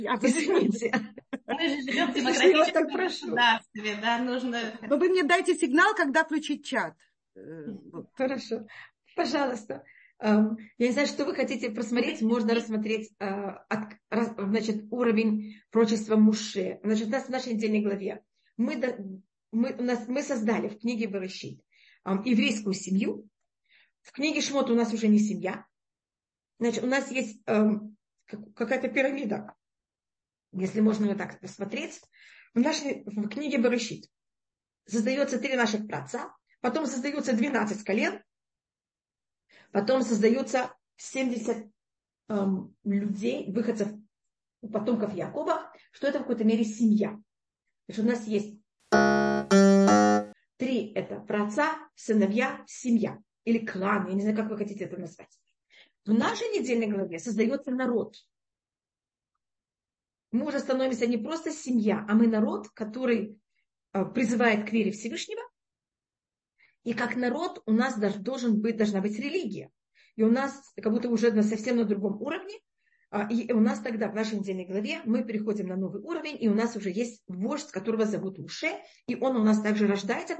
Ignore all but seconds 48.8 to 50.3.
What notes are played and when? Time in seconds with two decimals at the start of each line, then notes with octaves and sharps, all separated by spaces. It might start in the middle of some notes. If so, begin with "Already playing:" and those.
48.93 C#2
49.51 G3
49.88 G#2